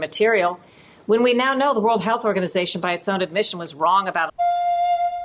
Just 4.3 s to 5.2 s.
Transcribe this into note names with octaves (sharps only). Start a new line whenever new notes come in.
F5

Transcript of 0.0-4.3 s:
material when we now know the World Health Organization, by its own admission, was wrong about